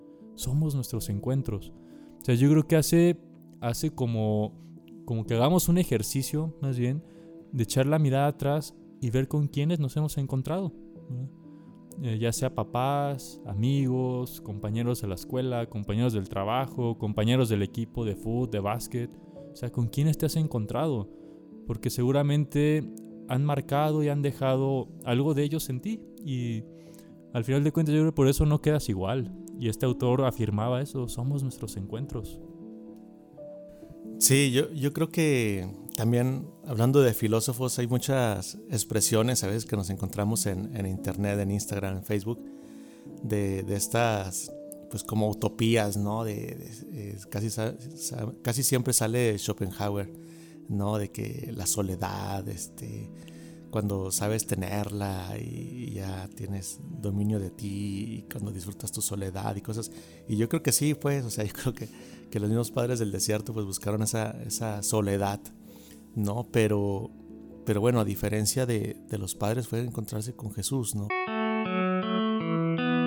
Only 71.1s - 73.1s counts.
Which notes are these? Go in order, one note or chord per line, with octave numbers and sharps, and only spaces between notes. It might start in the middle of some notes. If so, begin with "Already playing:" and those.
Already playing: F#4
A3
F#3
A3
E3
B3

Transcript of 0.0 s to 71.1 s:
Somos nuestros encuentros. O sea, yo creo que hace, hace como, como que hagamos un ejercicio, más bien, de echar la mirada atrás y ver con quiénes nos hemos encontrado. Eh, ya sea papás, amigos, compañeros de la escuela, compañeros del trabajo, compañeros del equipo de fútbol, de básquet. O sea, con quiénes te has encontrado. Porque seguramente han marcado y han dejado algo de ellos en ti. Y al final de cuentas yo creo que por eso no quedas igual. Y este autor afirmaba eso, somos nuestros encuentros. Sí, yo, yo creo que también hablando de filósofos hay muchas expresiones a veces que nos encontramos en, en internet, en Instagram, en Facebook, de, de, estas pues como utopías, ¿no? De, casi, casi siempre sale Schopenhauer ¿no? De que la soledad, este, cuando sabes tenerla y ya tienes dominio de ti, y cuando disfrutas tu soledad y cosas. Y yo creo que sí, pues, o sea, yo creo que, que los mismos padres del desierto pues buscaron esa, esa soledad, ¿no? Pero, pero bueno, a diferencia de, de, los padres fue encontrarse con Jesús, ¿no?